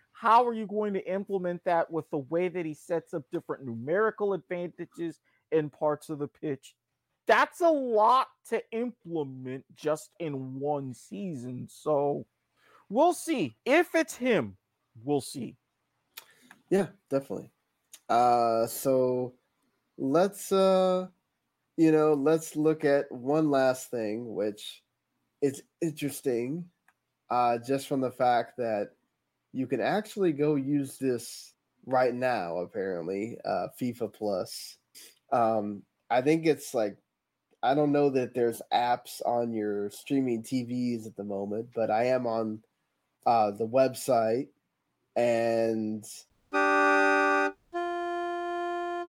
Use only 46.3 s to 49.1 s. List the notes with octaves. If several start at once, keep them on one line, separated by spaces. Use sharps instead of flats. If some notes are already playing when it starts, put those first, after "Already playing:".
D4 G4 D#6
F4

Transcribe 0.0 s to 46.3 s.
How are you going to implement that with the way that he sets up different numerical advantages in parts of the pitch? That's a lot to implement just in one season. So we'll see. If it's him, we'll see. Yeah, definitely. Uh, so let's uh, you know, let's look at one last thing, which is interesting, uh, just from the fact that you can actually go use this right now. Apparently, uh, FIFA Plus. Um, I think it's like I don't know that there's apps on your streaming TVs at the moment, but I am on uh, the website, and